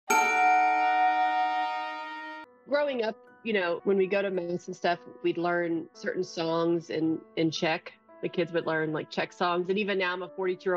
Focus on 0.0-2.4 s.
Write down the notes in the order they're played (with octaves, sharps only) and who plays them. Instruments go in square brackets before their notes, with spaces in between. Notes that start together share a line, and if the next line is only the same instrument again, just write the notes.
[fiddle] D#4 [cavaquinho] A4 [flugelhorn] F#5 [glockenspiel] F6 D7